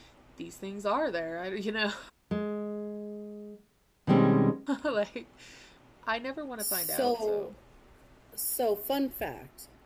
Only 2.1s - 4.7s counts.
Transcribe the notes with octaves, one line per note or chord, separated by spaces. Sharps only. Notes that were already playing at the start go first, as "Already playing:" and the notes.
G#3
B2 D#3 G3 G#3 C4 C#4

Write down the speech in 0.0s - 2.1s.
these things are there. I, you know,